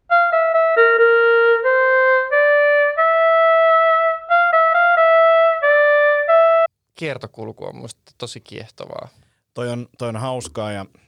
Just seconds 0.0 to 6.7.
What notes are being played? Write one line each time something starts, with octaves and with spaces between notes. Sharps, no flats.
F5
E5
E5
A#4
A#4
C5
D5
E5
F5
E5
F5
E5
D5
E5